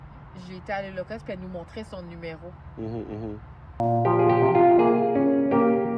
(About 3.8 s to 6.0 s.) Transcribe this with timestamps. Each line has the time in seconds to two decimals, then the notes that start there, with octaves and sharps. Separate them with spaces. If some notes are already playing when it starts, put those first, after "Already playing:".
Already playing: A#2
4.05 F3 G4
4.19 G#4
4.29 G4
4.42 C3
4.55 F4
4.79 A#3 G#4
5.15 C#4
5.51 A#3 G4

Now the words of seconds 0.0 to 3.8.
j'ai été à l'Holocauste, puis elle nous montrait son numéro. Mhm.